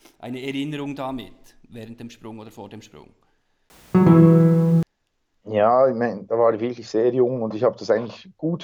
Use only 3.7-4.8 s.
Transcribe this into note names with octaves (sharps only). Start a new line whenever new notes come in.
F#3
E3